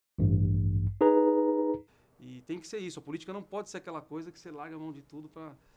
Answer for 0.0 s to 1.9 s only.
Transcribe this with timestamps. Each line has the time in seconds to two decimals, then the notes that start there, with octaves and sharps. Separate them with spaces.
0.19 A1 G2
1.01 D#4 G#4 B4 A#5